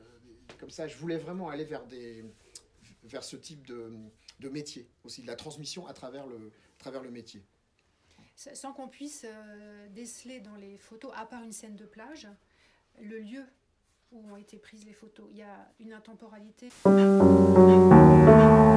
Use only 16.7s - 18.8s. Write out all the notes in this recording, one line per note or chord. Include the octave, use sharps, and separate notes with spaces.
G3
F#2
F#3
D#2
A3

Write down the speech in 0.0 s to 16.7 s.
Comme ça, je voulais vraiment aller vers des vers ce type de, de métier aussi, de la transmission à travers le, travers le métier. Sans qu'on puisse déceler dans les photos, à part une scène de plage, le lieu où ont été prises les photos. Il y a une intemporalité